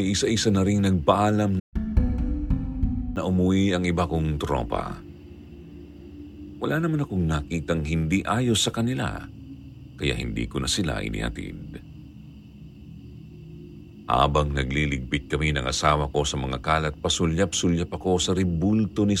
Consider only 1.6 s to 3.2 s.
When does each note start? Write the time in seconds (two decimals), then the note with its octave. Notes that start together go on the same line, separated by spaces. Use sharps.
1.75 A3
1.97 B3
2.18 D4
2.50 C4
2.83 B3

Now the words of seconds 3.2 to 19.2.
na umuwi ang iba kong tropa. Wala naman akong nakitang hindi ayos sa kanila, kaya hindi ko na sila inihatid. Habang nagliligpit kami ng asawa ko sa mga kalat, pasulyap-sulyap ako sa ribulto ni